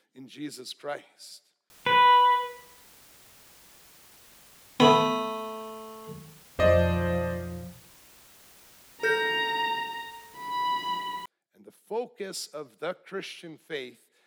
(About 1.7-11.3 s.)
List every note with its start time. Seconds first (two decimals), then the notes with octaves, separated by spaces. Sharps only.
1.86 B4
4.80 A3 B3 B5 D#6
6.59 B1 F2 F3 C5 D5 D#5
9.03 A4 A#5 G6 A#6
10.40 B5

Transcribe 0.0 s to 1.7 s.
in Jesus Christ.